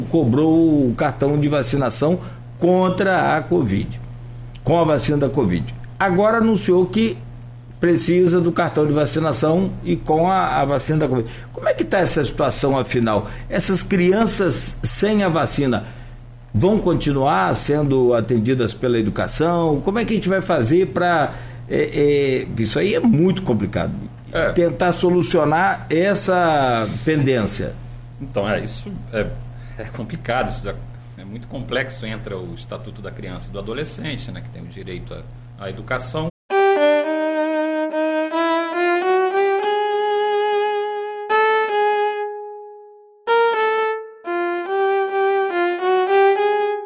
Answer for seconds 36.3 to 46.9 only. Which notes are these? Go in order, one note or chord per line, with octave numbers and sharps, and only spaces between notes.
G4
D4
D#4
D#4
E4
F4
F#4
G4
G#4
A4
G#4
A#4
A4
F4
G4
G4
F4
F#4
G4
G#4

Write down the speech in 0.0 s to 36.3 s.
cobrou o cartão de vacinação contra a Covid, com a vacina da Covid. Agora anunciou que precisa do cartão de vacinação e com a, a vacina da Covid. Como é que está essa situação afinal? Essas crianças sem a vacina vão continuar sendo atendidas pela educação? Como é que a gente vai fazer para. É, é, isso aí é muito complicado. É. Tentar solucionar essa pendência. Então, é, isso é, é complicado. Isso é muito complexo entra o Estatuto da Criança e do Adolescente, né, que tem o direito à, à educação.